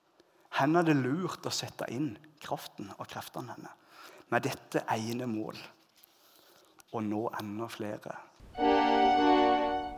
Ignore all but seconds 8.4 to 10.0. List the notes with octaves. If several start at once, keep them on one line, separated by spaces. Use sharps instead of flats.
A#3 D4 G4 F#5
A#3 D4 F#4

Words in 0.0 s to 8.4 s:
Henne er det lurt å sette inn kraften og kreftene henne med dette ene mål å nå enda flere